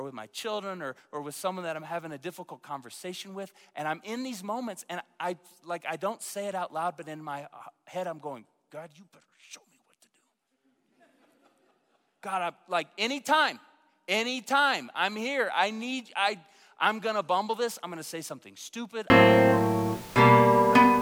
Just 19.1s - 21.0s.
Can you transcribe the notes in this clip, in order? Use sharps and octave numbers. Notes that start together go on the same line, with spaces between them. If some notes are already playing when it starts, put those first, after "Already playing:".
Already playing: A2 F#3 A#3 C4
B2 G3 A#3
B3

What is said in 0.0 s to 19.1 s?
with my children or, or with someone that I'm having a difficult conversation with. And I'm in these moments and I, like, I don't say it out loud, but in my uh, head I'm going, God, you better show me what to do. God, I'm like anytime, anytime I'm here, I need, I, I'm gonna bumble this. I'm gonna say something stupid.